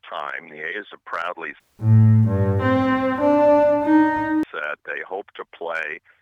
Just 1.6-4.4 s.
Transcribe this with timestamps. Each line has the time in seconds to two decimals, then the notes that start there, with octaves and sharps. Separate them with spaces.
1.81 A2
2.27 G2
2.62 C4
3.21 D4
3.84 D#4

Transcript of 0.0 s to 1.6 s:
time, the A's have proudly